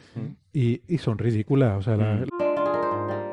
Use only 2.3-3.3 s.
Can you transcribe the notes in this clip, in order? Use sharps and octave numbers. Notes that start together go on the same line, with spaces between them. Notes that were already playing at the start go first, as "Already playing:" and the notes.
Already playing: F4
G#3 D4
D3 F4
G#4
G#3 A#4
C5
G#2
G3 A#3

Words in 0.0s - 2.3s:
Ujú. y, y son ridículas. O sea, la- Mm.